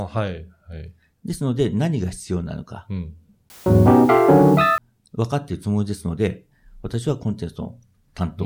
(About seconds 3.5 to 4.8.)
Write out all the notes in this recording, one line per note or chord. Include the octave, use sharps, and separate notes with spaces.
E2 G#2 F#3
B2 B3 C#4 D#4 G4
F4 G4 A4 E5 F5
D3 D#3 F#3 C#4
E5 D#6 E6 A6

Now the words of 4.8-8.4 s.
分かっているつもりですので、私はコンテストの担当。